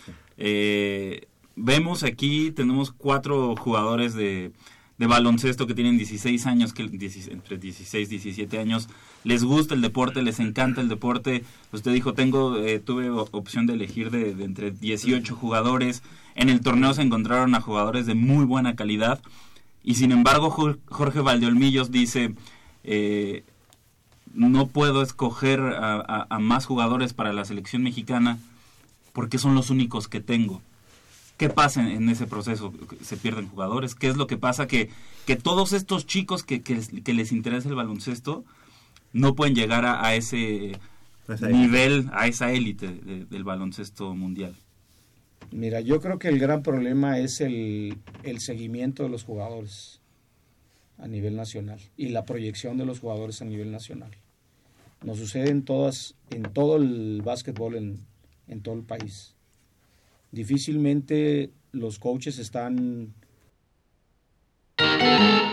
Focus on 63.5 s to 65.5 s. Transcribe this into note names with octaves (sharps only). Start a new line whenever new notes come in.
D#3 G4 A#4
B3 G4 A4 A#4 F#5
G#3 A3 A4 A#5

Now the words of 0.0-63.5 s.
Eh, vemos aquí, tenemos cuatro jugadores de, de baloncesto que tienen 16 años, que 16 entre 16 y 17 años, les gusta el deporte, les encanta el deporte. Usted dijo, tengo, eh, tuve opción de elegir de, entre 18 jugadores. En el torneo se encontraron a jugadores de muy buena calidad. Y sin embargo, Jor- Jorge Valdeolmillos dice, eh, no puedo escoger a más jugadores para la selección mexicana porque son los únicos que tengo. ¿Qué pasa en, en ese proceso? ¿Se pierden jugadores? ¿Qué es lo que pasa? Que, que todos estos chicos que, que les, que les interesa el baloncesto no pueden llegar a, a ese nivel, a esa élite de- del baloncesto mundial. Mira, yo creo que el gran problema es el, el seguimiento de los jugadores a nivel nacional y la proyección de los jugadores a nivel nacional. Nos sucede en todas, en todo el básquetbol en, en todo el país. Difícilmente los coaches están